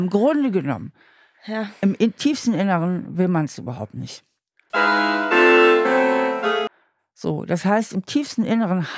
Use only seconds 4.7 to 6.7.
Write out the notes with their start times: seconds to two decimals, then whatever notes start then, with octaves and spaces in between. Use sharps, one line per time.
4.74 G#3 D#4 E4 B4 E5 F5
5.30 A3 C4 D4 F4 A4
5.84 F#3 A3 B3 C4
6.43 A3 G#4 F5